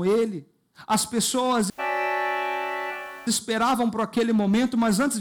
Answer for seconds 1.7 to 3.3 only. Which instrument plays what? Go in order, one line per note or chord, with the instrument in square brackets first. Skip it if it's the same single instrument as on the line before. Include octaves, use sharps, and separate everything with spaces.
[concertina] C#4 F#4 D5 E5 G5 A5